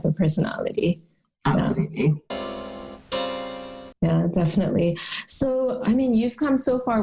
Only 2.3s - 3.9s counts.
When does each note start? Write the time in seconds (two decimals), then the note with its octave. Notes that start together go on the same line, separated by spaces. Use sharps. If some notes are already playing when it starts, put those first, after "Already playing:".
Already playing: C#2 C3 G3 C#4 F4
3.12 C#3 G3 C4 F4 C5